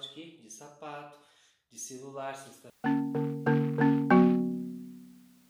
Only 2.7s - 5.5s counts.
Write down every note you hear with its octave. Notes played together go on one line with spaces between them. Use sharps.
D3 A#3 C#4
D3 A#3 C#4
D3 A#3 C#4
D3 A#3 C#4
F#3 B3 F#4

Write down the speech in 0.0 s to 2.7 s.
de quê? De sapato, de celular, se você está